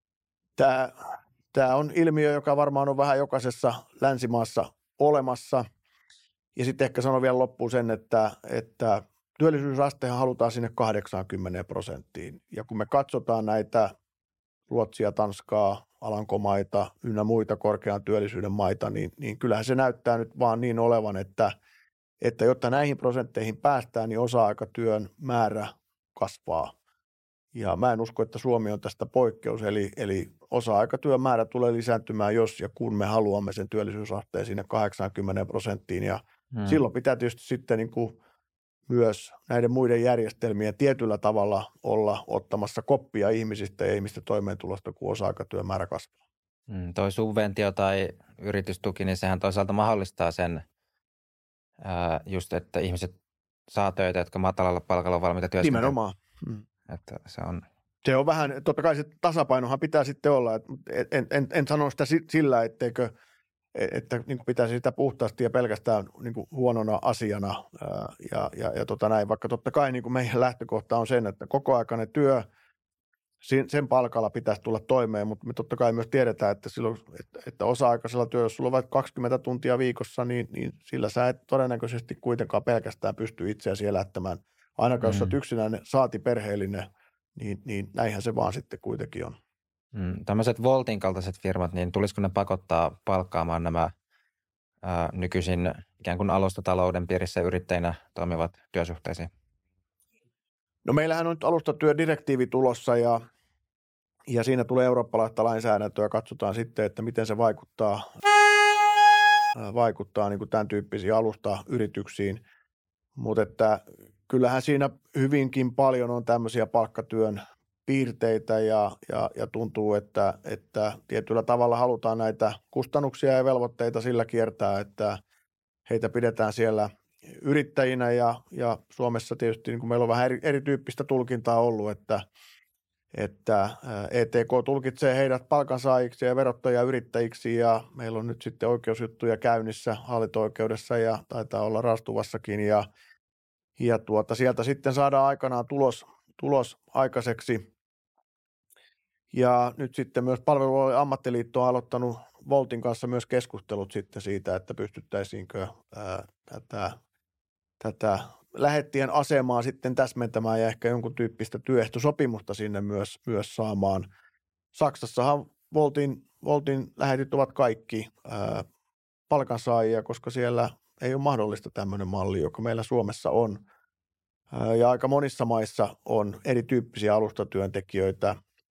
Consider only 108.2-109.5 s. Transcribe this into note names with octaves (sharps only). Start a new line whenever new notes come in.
G#4
G#5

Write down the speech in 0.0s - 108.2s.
tämä, tämä on ilmiö, joka varmaan on vähän jokaisessa länsimaassa olemassa. Ja sitten ehkä sanon vielä loppuun sen, että, että työllisyysastehan halutaan sinne 80 prosenttiin. Ja kun me katsotaan näitä Ruotsia, Tanskaa, Alankomaita ynnä muita korkean työllisyyden maita, niin, niin kyllähän se näyttää nyt vaan niin olevan, että, että jotta näihin prosentteihin päästään, niin osa-aikatyön määrä kasvaa. Ja mä en usko, että Suomi on tästä poikkeus, eli, eli osa-aikatyön määrä tulee lisääntymään, jos ja kun me haluamme sen työllisyysasteen sinne 80 prosenttiin. Ja hmm. silloin pitää tietysti sitten niin kuin myös näiden muiden järjestelmien tietyllä tavalla olla ottamassa koppia ihmisistä ja ihmisten toimeentulosta, kun osa-aikatyön määrä kasvaa. Mm, toi subventio tai yritystuki, niin sehän toisaalta mahdollistaa sen, ää, just että ihmiset saa töitä, jotka matalalla palkalla on valmiita työskentelyä. Nimenomaan. Mm. Että se on... Se on vähän, totta kai se tasapainohan pitää sitten olla, että en, en, en sano sitä sillä, etteikö– että niin kuin pitäisi sitä puhtaasti ja pelkästään niin kuin huonona asiana ja, ja, ja tota näin, vaikka totta kai niin kuin meidän lähtökohta on sen, että kokoaikainen työ, sen palkalla pitäisi tulla toimeen, mutta me totta kai myös tiedetään, että, silloin, että, että osa-aikaisella työllä, jos sulla on vaikka 20 tuntia viikossa, niin, niin sillä sä et todennäköisesti kuitenkaan pelkästään pysty itseäsi elättämään. Ainakaan mm. jos olet yksinäinen, saati perheellinen, niin, niin näinhän se vaan sitten kuitenkin on. Mm, tämmöiset Voltin kaltaiset firmat, niin tulisiko ne pakottaa palkkaamaan nämä ää, nykyisin ikään kuin alustatalouden piirissä yrittäjinä toimivat työsuhteisiin? No meillähän on nyt alustatyödirektiivi tulossa ja, ja siinä tulee eurooppalaista lainsäädäntöä. Katsotaan sitten, että miten se vaikuttaa,